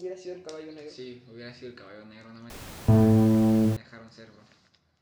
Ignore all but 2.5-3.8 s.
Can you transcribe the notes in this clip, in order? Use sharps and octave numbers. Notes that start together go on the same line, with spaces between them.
A2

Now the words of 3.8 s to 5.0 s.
dejaron ser, bro.